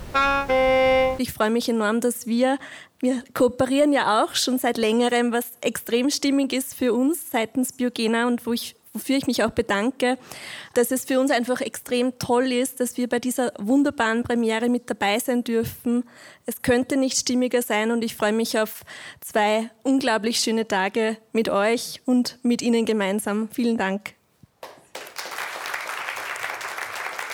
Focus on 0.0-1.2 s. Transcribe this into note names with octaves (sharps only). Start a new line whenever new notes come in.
C#4
C4